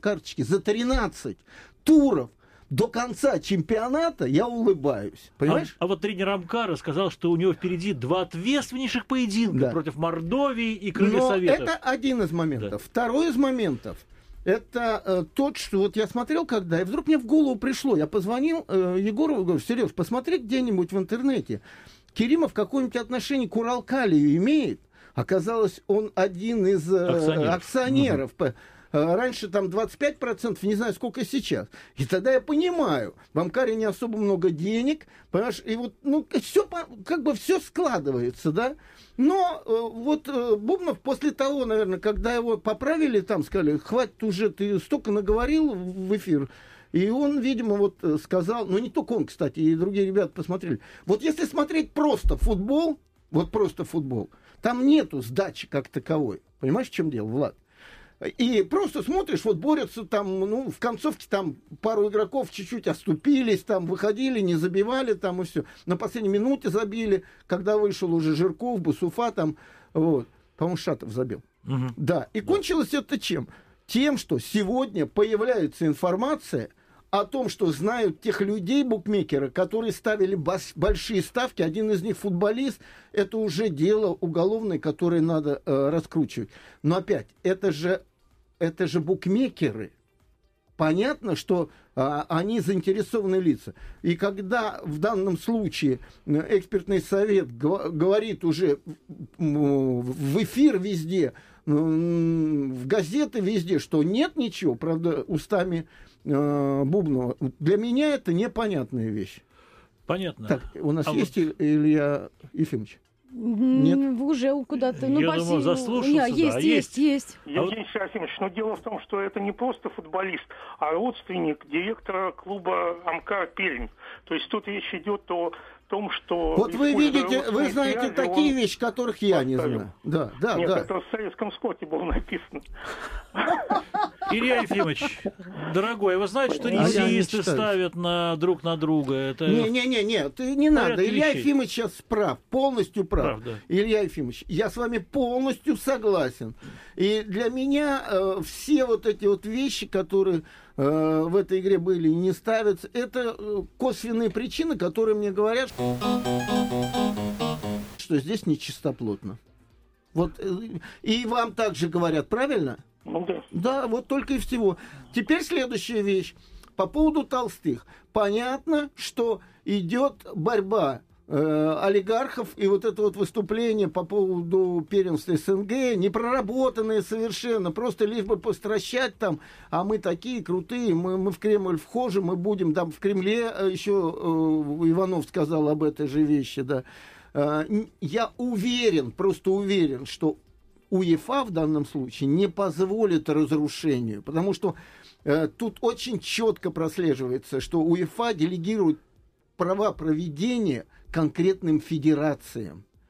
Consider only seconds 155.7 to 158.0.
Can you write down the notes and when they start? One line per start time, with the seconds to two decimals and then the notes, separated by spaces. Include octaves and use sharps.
155.79 B2
156.01 G#3 B3 D#5
156.25 B2 G5
156.40 G#5
156.48 G#3 B3
156.55 G5
156.71 B2
156.82 G5
156.93 G#3 B3 G5
157.17 G#2
157.40 D#3 A#3
157.63 G#2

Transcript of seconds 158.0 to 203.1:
что здесь нечистоплотно. Вот, э, и вам также говорят, правильно? Ну да. Да, вот только и всего. Теперь следующая вещь. По поводу толстых. Понятно, что идет борьба олигархов и вот это вот выступление по поводу первенства СНГ, не проработанные совершенно, просто лишь бы постращать там, а мы такие крутые, мы, мы в Кремль вхожи, мы будем там в Кремле, э, еще э, Иванов сказал об этой же вещи, да. Э, я уверен, просто уверен, что УЕФА в данном случае не позволит разрушению, потому что э, тут очень четко прослеживается, что УЕФА делегирует права проведения конкретным федерациям.